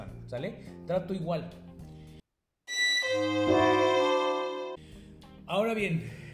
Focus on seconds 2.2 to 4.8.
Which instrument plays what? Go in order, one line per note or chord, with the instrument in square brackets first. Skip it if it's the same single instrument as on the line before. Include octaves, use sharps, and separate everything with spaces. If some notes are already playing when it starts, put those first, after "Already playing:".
[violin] B6
[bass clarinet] G#2 [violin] C5
[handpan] E4 F#4 D5
[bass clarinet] D4